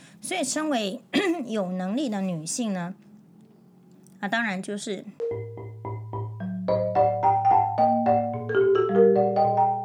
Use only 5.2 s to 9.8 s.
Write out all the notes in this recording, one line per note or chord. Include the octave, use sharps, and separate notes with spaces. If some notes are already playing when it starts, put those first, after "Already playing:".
Already playing: A#4
A2
A2
A2
A2
F#3
A2 C5 D#5
A2 D5 F#5
A2 G5 A#5
G5
A2 F#5 A5
A#3 D#5 G5
A2 D5 F#5
A#2
A4
G4
A#2
F#4 A4
G3
G4 A#4
A#2 D5 F#5
D#5 G5
A#2
G5 A#5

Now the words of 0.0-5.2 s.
所以，身为有能力的女性呢，啊，当然就是。